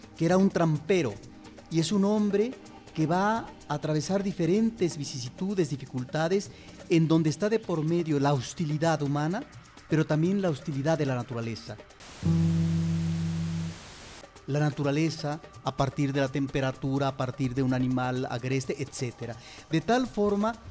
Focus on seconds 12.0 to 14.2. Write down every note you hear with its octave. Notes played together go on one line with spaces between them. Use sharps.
F#2 E3